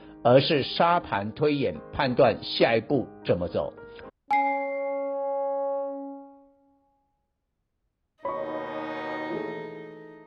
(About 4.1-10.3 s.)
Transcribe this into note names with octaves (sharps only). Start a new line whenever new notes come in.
C#4 G#5 C7
D#2 B2 D#4 C#5 D#5 B5 C#6
E3 A3 G#4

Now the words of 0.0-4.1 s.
而是沙盘推演，判断下一步怎么走。